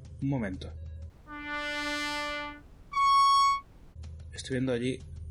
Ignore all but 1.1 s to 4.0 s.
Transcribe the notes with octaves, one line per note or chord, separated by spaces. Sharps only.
D4
C#6